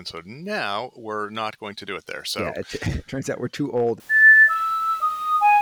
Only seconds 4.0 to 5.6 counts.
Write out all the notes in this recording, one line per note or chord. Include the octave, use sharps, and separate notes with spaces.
A6
E6
D#6
G#5